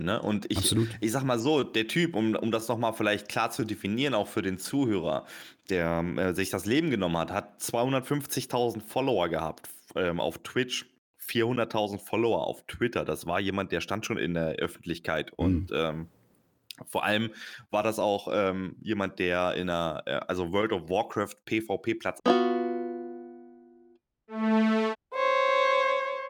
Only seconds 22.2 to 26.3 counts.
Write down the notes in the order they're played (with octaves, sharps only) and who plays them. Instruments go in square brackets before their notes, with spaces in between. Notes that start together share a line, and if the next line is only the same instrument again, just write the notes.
[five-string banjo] B3 F4 F#4
[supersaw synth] A3
[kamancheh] C5 C#5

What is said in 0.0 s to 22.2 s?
Ne? Und ich, Absolut. ich sag mal so, der Typ, um, um das nochmal vielleicht klar zu definieren, auch für den Zuhörer, der äh, sich das Leben genommen hat, hat 250.000 Follower gehabt ähm, auf Twitch. 400.000 Follower auf Twitter. Das war jemand, der stand schon in der Öffentlichkeit mhm. und ähm, vor allem war das auch ähm, jemand, der in einer, äh, also World of Warcraft PvP Platz